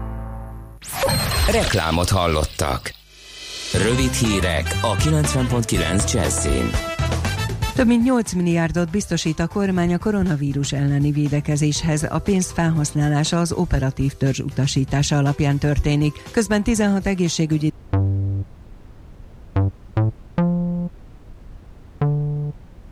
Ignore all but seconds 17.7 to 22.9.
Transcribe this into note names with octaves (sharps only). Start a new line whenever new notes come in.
G2
G2
A2
F3
D3